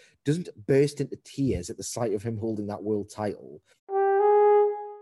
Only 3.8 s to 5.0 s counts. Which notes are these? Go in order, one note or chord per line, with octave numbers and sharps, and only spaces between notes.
G4
G#4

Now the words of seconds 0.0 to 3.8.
doesn't burst into tears at the sight of him holding that world title,